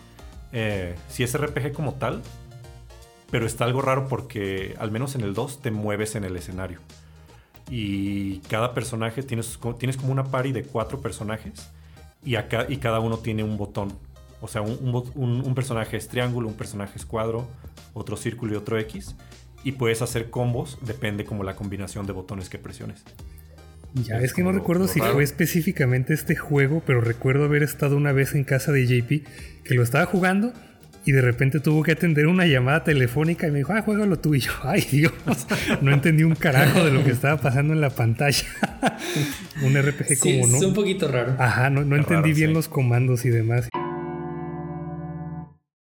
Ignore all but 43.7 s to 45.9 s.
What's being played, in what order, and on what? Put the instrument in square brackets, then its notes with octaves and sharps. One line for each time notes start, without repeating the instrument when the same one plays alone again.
[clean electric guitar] E2 D3 B3 F4 B5